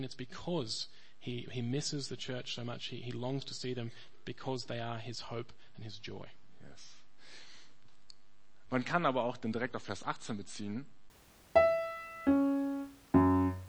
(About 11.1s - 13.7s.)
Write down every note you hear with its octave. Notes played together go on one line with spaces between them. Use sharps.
E5
C#4
F#2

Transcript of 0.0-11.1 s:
It's because he, he misses the church so much, he, he longs to see them because they are his hope and his joy. Yes. Man kann aber auch dann direkt auf Vers 18 beziehen